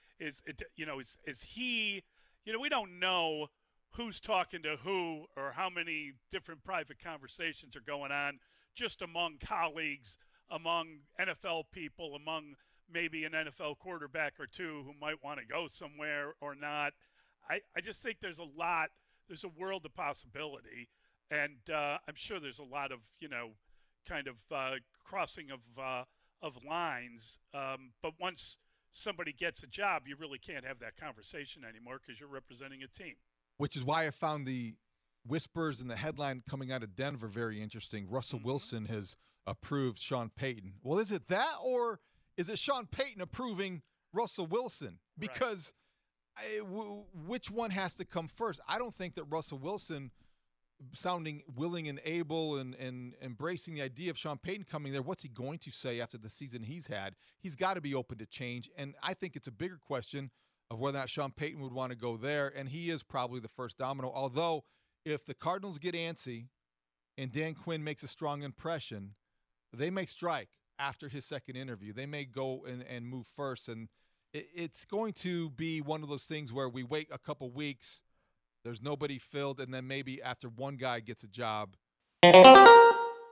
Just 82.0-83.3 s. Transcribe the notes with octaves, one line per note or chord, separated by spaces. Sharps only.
F3
F#3
C4
G4
A#4